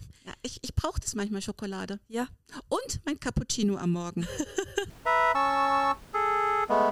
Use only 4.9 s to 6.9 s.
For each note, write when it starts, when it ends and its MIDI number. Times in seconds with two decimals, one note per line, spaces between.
5.06 5.32 71
5.06 5.32 76
5.06 5.32 82
5.35 5.92 61
5.35 5.92 81
5.35 5.92 85
5.35 5.92 88
6.14 6.64 68
6.14 6.64 69
6.69 6.89 56
6.69 6.89 57
6.69 6.89 59